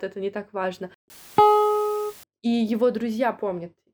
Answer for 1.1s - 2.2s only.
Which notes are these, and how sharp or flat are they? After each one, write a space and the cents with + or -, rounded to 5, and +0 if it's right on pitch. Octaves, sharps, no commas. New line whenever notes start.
G#4 +20